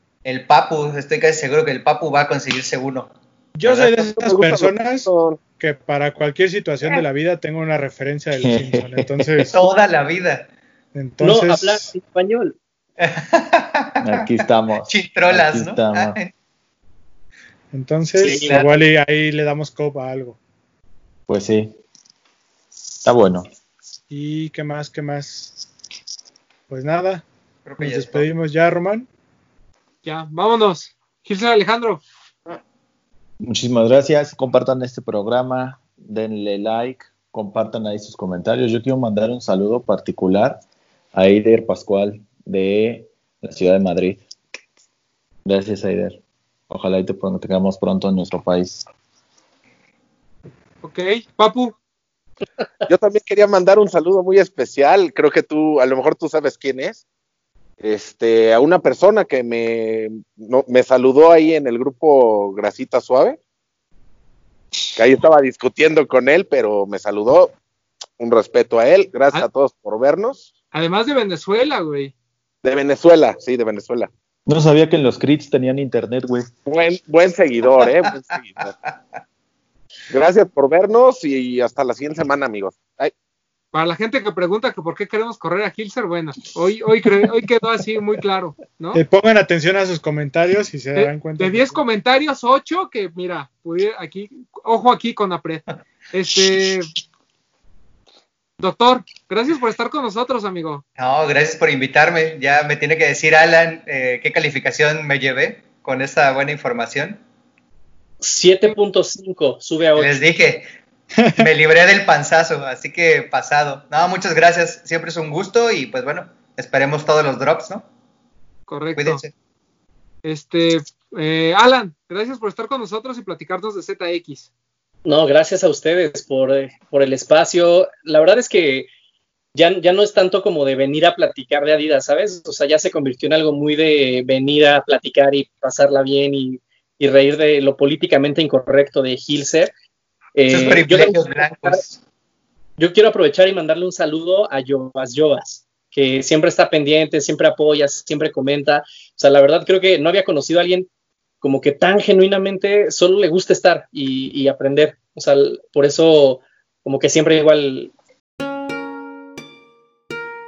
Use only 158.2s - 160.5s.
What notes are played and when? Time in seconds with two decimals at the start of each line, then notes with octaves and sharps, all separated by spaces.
158.40 C#4
158.69 A#4
159.38 D6
160.11 A#4